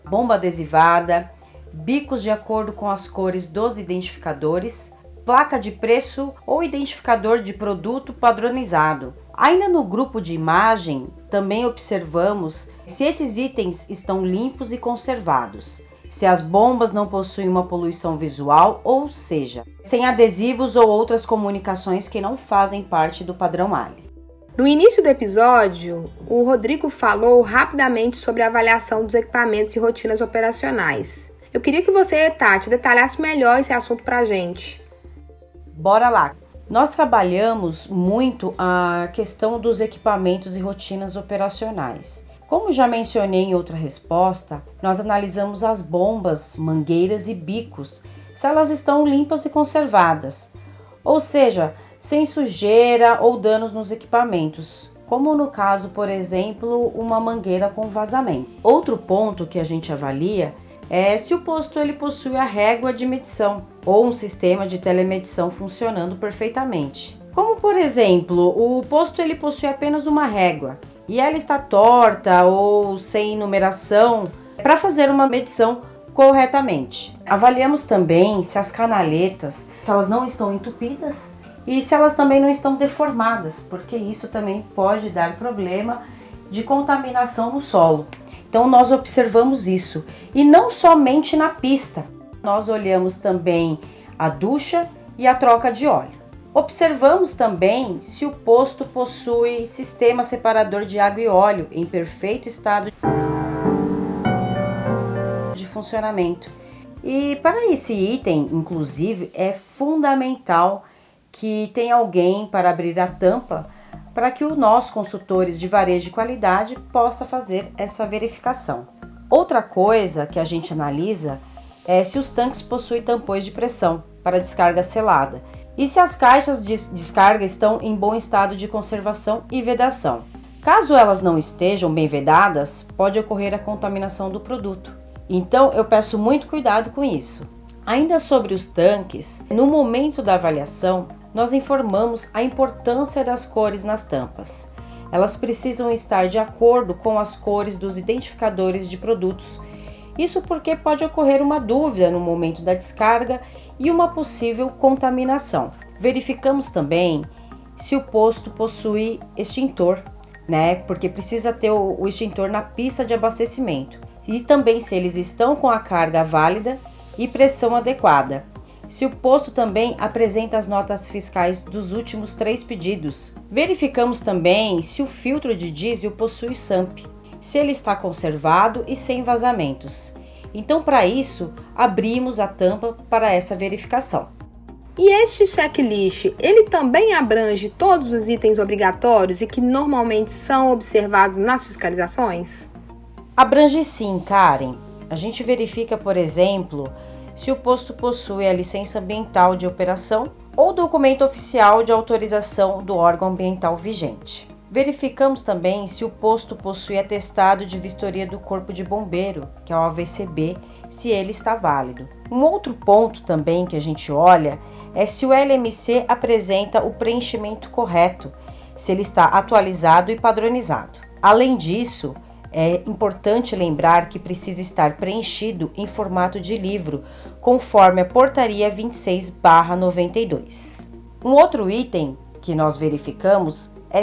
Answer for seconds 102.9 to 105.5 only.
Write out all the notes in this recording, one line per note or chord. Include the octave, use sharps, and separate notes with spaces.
D2 C3 D#3 A3 G5
F#2 D3 G3 A#3
C2 A#2 F#3 C4 F#5
D5
A#2 G3 A#3 C5
D5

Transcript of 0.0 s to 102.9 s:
bomba adesivada, bicos de acordo com as cores dos identificadores, placa de preço ou identificador de produto padronizado. Ainda no grupo de imagem, também observamos se esses itens estão limpos e conservados, se as bombas não possuem uma poluição visual, ou seja, sem adesivos ou outras comunicações que não fazem parte do padrão Ali. No início do episódio, o Rodrigo falou rapidamente sobre a avaliação dos equipamentos e rotinas operacionais. Eu queria que você, Tati, detalhasse melhor esse assunto para a gente. Bora lá! Nós trabalhamos muito a questão dos equipamentos e rotinas operacionais. Como já mencionei em outra resposta, nós analisamos as bombas, mangueiras e bicos, se elas estão limpas e conservadas, ou seja, sem sujeira ou danos nos equipamentos, como no caso, por exemplo, uma mangueira com vazamento. Outro ponto que a gente avalia é se o posto ele possui a régua de medição ou um sistema de telemedição funcionando perfeitamente. Como por exemplo, o posto ele possui apenas uma régua e ela está torta ou sem numeração para fazer uma medição corretamente. Avaliamos também se as canaletas se elas não estão entupidas e se elas também não estão deformadas, porque isso também pode dar problema de contaminação no solo. Então nós observamos isso e não somente na pista. Nós olhamos também a ducha e a troca de óleo. Observamos também se o posto possui sistema separador de água e óleo em perfeito estado